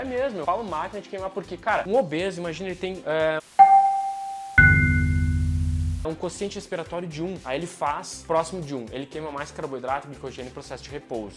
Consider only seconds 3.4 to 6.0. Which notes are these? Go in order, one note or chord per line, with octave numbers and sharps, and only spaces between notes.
G5
G1 E2 F#6 C7